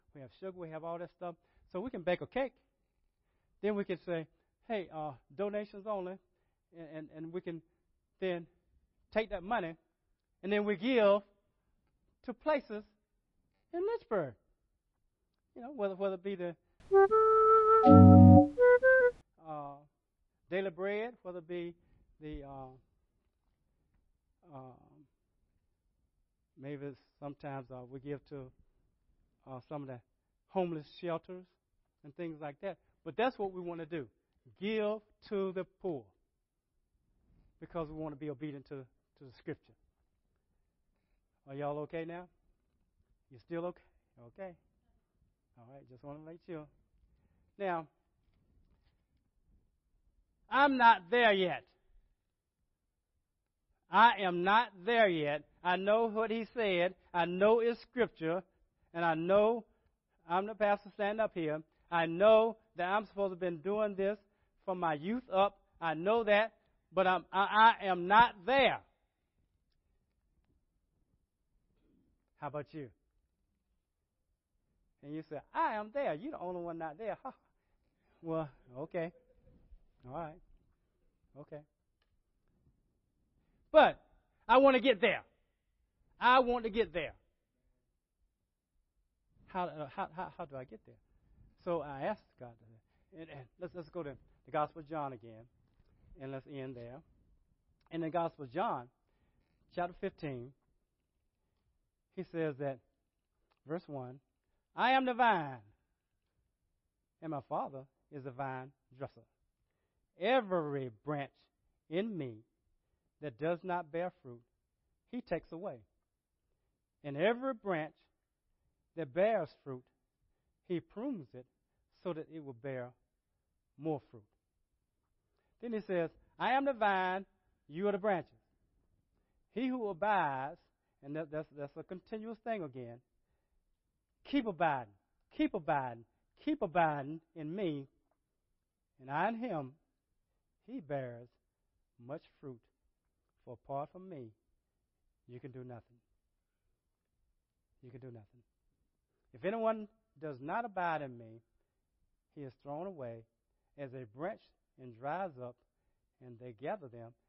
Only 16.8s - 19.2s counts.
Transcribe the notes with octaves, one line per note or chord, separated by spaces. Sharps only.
G4
A4
G2 F#3 B3
B4
C5
B4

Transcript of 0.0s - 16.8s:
we have sugar, we have all that stuff, so we can bake a cake. Then we can say, "Hey, uh, donations only," and, and and we can then take that money, and then we give to places in Lynchburg. You know, whether whether it be the